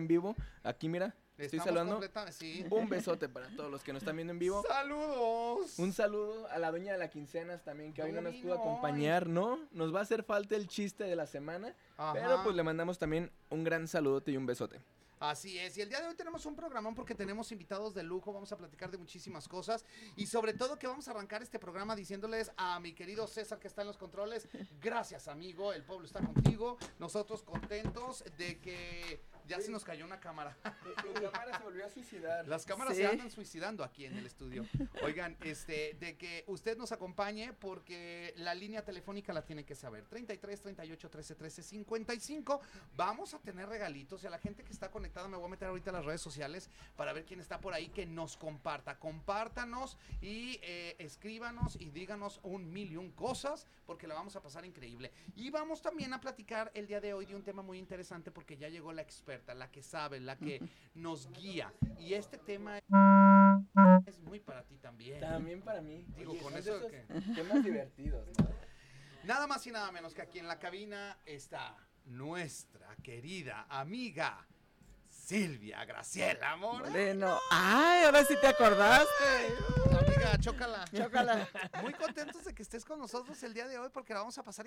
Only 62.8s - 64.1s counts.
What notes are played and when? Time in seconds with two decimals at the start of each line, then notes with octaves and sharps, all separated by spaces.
62.92 G3
63.76 G3
63.85 F#3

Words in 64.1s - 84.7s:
es muy para ti también. También para mí. Digo, Oye, con eso esos temas divertidos, ¿no? Nada más y nada menos que aquí en la cabina está nuestra querida amiga Silvia Graciela Amor. Moreno. Ay, ahora sí te acordaste. Chócala. Chócala. Muy contentos de que estés con nosotros el día de hoy porque la vamos a pasar